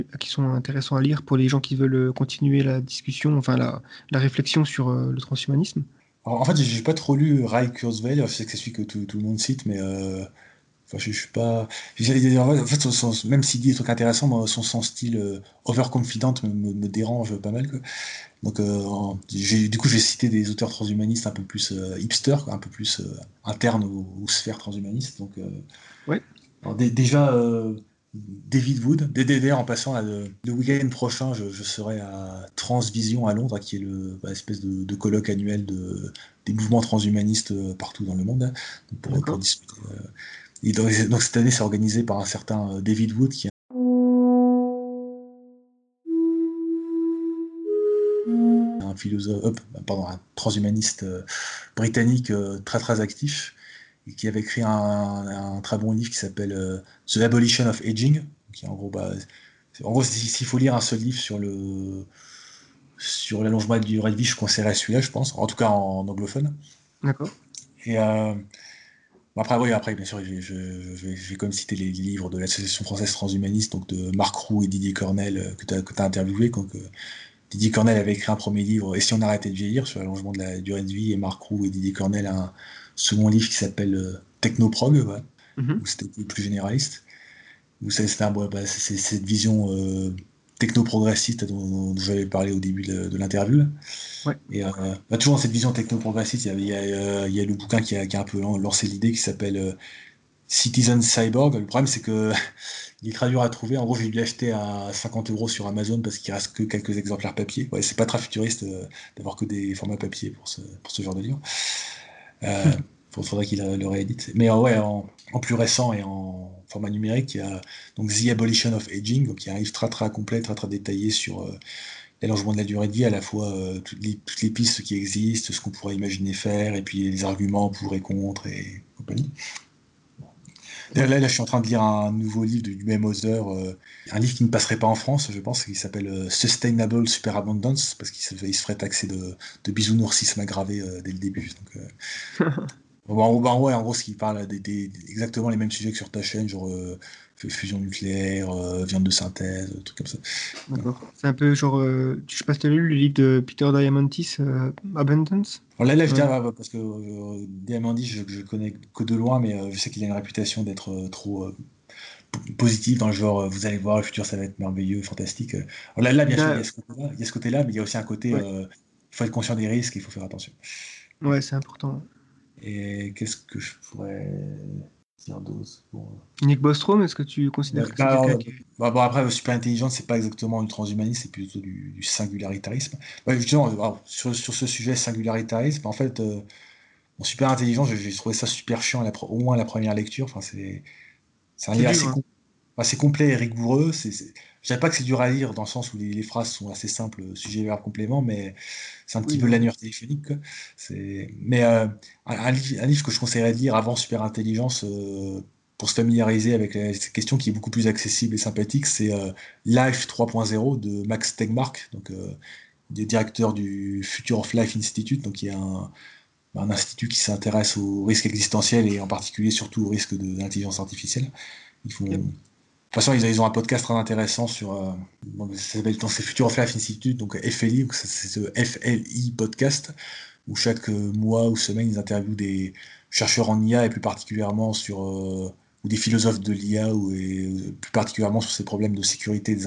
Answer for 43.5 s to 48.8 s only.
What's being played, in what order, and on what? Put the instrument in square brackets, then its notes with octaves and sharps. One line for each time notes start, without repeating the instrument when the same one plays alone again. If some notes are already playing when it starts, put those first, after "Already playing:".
[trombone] B3
[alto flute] E4
E4
G#4
A#3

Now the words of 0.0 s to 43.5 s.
qui sont intéressants à lire pour les gens qui veulent euh, continuer la discussion, enfin la, la réflexion sur euh, le transhumanisme. Alors, en fait, j'ai pas trop lu Ray Kurzweil, je sais que c'est celui que tout, tout le monde cite, mais euh, enfin, je, je suis pas. En fait, son- son- même s'il dit des trucs intéressants, moi, son, son style euh, overconfident me, me, me dérange pas mal. Quoi. Donc, euh, du coup, j'ai cité des auteurs transhumanistes un peu plus hipster, quoi, un peu plus internes aux, aux sphères transhumanistes. Donc, Ouais. Alors, dé- déjà. euh, David Wood, DDR en passant, là, le, le week-end prochain, je, je serai à Transvision à Londres, qui est le bah, de, de colloque annuel de, des mouvements transhumanistes euh, partout dans le monde, hein, pour, pour discuter. euh. Et donc, donc, cette année, c'est organisé par un certain euh, David Wood, qui est